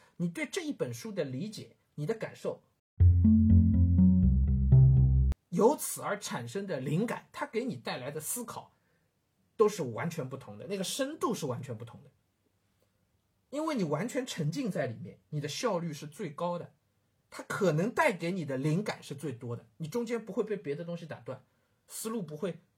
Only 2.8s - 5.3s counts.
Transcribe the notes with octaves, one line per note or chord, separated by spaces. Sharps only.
F2
A3
F2
F2
F#3
C2
C2
C3
C2